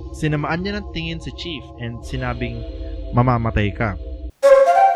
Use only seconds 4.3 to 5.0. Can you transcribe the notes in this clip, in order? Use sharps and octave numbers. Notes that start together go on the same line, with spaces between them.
C#5
C5
F5
G5